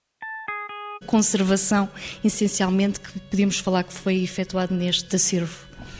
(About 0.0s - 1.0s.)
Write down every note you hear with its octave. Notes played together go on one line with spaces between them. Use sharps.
A5
G#4
G#4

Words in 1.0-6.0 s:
conservação, essencialmente, que podemos falar que foi efetuada neste acervo.